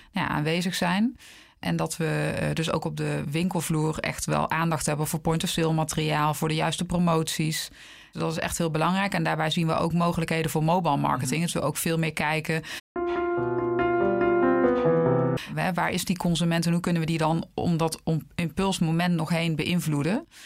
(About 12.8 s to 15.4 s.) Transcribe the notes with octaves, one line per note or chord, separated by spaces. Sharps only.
F4
F4
B2
F4
F4
G3
F4
C4
B3
E3
C3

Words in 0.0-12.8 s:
ja, aanwezig zijn. En dat we uh, dus ook op de winkelvloer echt wel aandacht hebben voor point-of-sale materiaal, voor de juiste promoties. Dus dat is echt heel belangrijk. En daarbij zien we ook mogelijkheden voor mobile marketing. Dus we ook veel meer kijken,